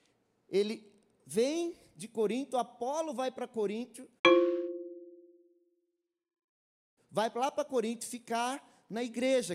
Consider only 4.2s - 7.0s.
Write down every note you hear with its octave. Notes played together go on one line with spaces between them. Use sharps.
E4 F4 C5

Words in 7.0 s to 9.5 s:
vai lá para Corinto ficar na igreja